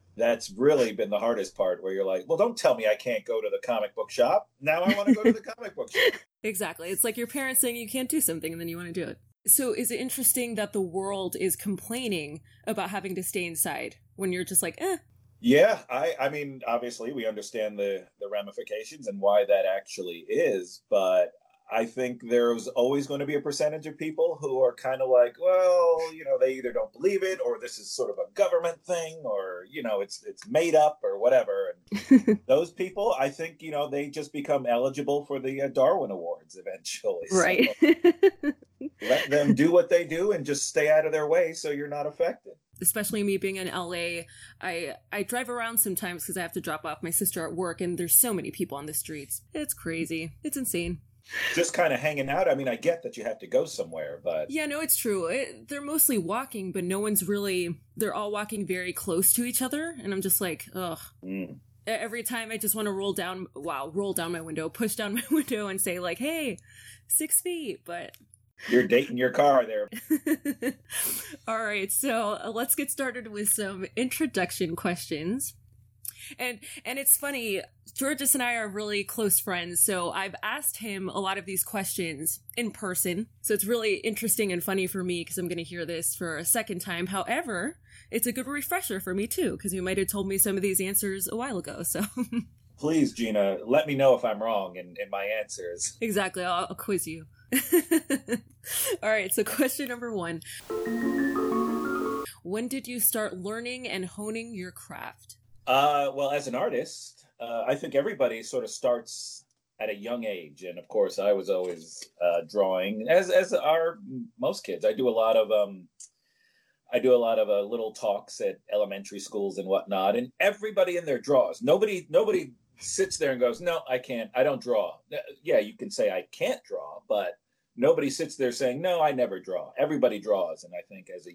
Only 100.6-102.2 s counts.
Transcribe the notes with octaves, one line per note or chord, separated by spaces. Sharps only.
F4 A4
A#3 A#6
C#4 F4 A#6
C#4 A6
F#4 A4 D#6
A#3 C#6
D#4 F#4
C#4 F6
D#6
A4 C#6